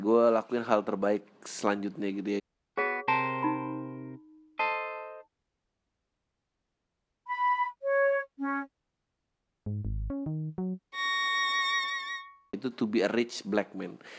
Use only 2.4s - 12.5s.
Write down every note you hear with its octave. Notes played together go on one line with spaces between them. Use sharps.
B3 F#4 G#4 C#5 F#5
C3 A#4 C5 A5
D#4 B5
A4 C5 D#5 A5
B5
C#5
C#4
G#2
G#1
C#4
D#3
F#3
C#6 A#6